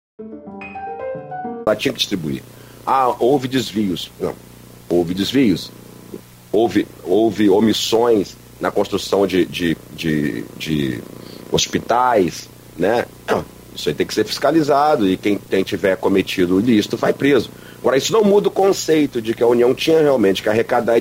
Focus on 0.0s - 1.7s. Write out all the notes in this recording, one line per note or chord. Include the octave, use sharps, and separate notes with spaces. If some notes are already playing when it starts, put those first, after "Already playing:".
A3
D4
G3
D#7
G5
A#4
C5
D3
F#5
A#3